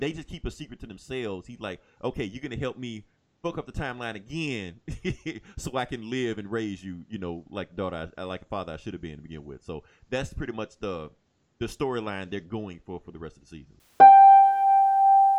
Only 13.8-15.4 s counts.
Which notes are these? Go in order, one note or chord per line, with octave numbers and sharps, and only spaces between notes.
G5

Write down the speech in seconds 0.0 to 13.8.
They just keep a secret to themselves. He's like, "Okay, you're gonna help me." Fuck up the timeline again, so I can live and raise you. You know, like daughter, I, like a father I should have been to begin with. So that's pretty much the the storyline they're going for for the rest of the season.